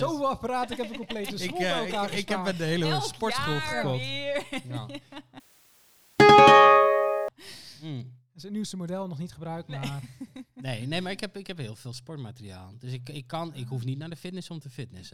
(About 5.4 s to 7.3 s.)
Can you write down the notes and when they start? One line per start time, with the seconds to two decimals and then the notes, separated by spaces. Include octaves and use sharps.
6.20 G#4
6.29 G#5
6.38 C#5
6.47 D#5